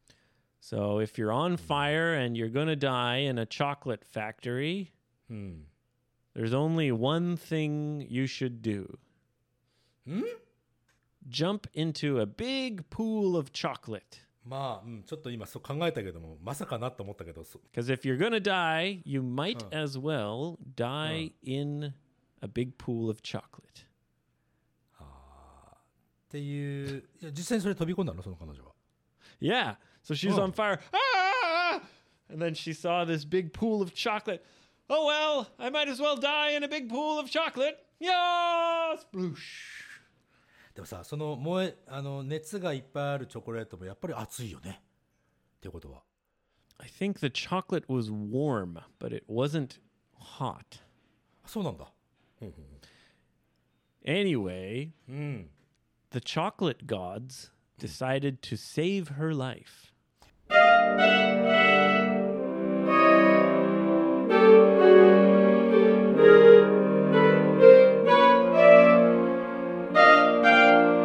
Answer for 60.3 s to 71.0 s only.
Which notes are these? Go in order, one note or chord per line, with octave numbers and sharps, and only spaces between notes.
D3 G3 A#3 D#5 F5
E5 F#5
E5 F#5
E3 G3 C4
C#5 D#5
G3 A#3 C#4 G4 A4
F#4 G#4
G4 A4
D#3 G3 C4 G#4 A#4
A4 B4
A#4 C5
F3 A#3 C#4 B4 C#5
D5 E5
F3 A#3 D4 D#5 F5
F5 G5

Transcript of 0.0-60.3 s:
So if you're on fire and you're to die in a chocolate factory, there's only one thing you should do. Jump into a big pool of chocolate. まあ、うん、ちょっと今そう考えたけども、まさかなと思ったけど、そ Because if you're going to die, you might as well die in a big pool of chocolate. っていう、いや実際にそれ飛び込んだのその彼女は。Yeah. So she's on fire. Ah! And then she saw this big pool of chocolate. Oh, well, I might as well die in a big pool of chocolate. Yeah! Sploosh. でもさ、その燃え、あの、熱がいっぱいあるチョコレートもやっぱり熱いよね。っていうことは。I think the chocolate was warm, but it wasn't hot. あそうなんだ。Anyway, the chocolate gods decided to save her life.